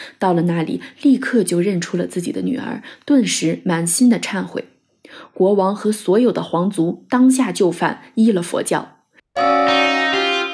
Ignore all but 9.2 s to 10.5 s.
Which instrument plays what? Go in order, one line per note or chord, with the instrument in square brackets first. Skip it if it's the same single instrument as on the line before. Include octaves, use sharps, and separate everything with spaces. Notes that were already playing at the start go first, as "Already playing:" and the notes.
[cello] C#4 F#4 [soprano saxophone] D5 [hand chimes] F5 D#6 E6
[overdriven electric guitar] D#4
[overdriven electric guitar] F4 [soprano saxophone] G4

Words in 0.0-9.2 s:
到了那里，立刻就认出了自己的女儿，顿时满心的忏悔。国王和所有的皇族当下就范，依了佛教。